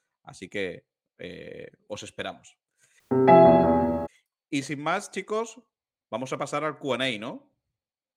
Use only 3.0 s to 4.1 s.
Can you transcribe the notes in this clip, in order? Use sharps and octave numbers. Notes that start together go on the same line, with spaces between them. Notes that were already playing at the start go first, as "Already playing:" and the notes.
C3
F3 E5 G#5
E2
E2
E2